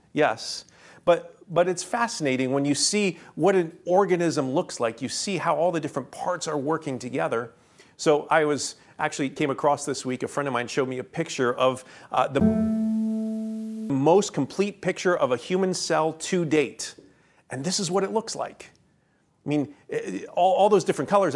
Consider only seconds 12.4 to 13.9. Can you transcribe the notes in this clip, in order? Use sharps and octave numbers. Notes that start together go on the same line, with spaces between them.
A3